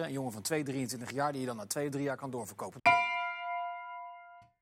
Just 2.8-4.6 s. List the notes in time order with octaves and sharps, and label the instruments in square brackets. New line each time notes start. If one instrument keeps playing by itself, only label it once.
[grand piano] F5 B5 D7